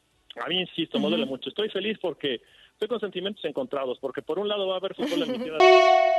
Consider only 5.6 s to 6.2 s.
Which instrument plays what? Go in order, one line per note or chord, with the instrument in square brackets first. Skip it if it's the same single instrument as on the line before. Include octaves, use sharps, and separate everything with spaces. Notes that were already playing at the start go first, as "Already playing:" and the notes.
Already playing: [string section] F#4 [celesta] E5 F5